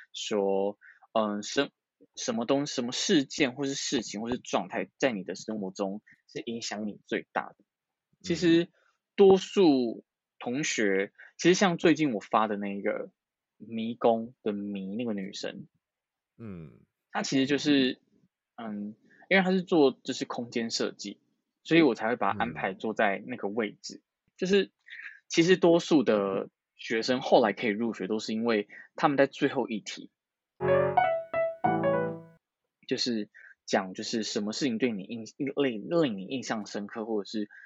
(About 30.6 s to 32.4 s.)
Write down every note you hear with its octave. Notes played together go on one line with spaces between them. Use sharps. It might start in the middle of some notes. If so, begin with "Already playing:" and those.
Already playing: F#2 C#3 F#3
C#5
D5
F#5
E5
E5
A2 E3 G3 F#5
C#5
B4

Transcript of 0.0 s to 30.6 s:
说，嗯，什什么东什么事件或是事情或是状态，在你的生活中是影响你最大的。其实多数同学，其实像最近我发的那个迷宫的迷那个女生，嗯。他其实就是，嗯，因为他是做就是空间设计，所以我才会把他安排坐在那个位置。嗯、就是其实多数的学生后来可以入学，都是因为他们在最后一题，